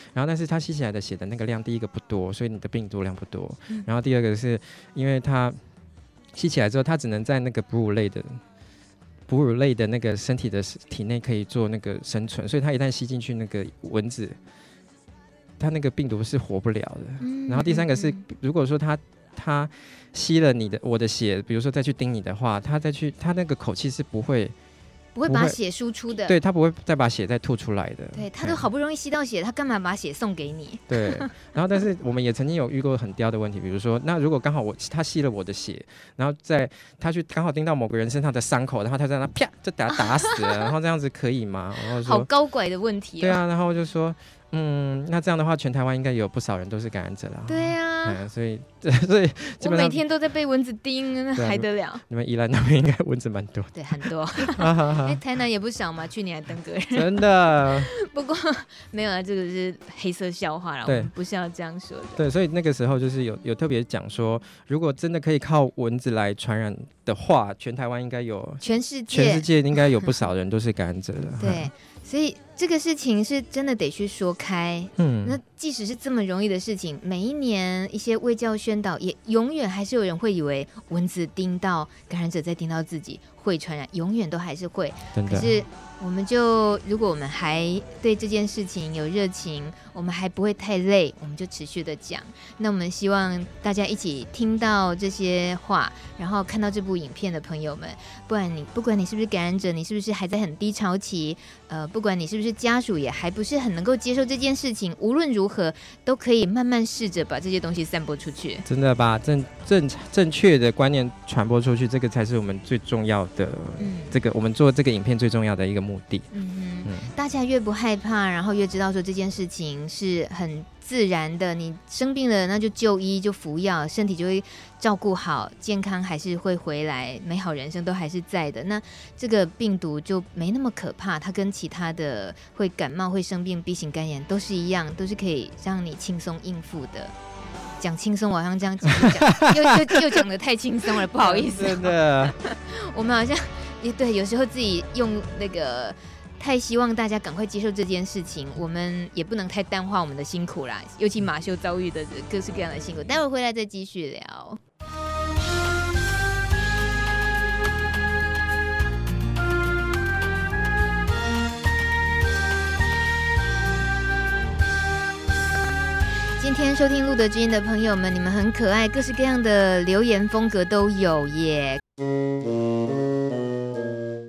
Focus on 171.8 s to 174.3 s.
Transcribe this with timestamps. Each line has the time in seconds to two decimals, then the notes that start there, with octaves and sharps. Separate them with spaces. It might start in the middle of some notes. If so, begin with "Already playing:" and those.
171.99 C#3
172.43 A#2
172.87 C#3
173.30 B2
173.74 A#2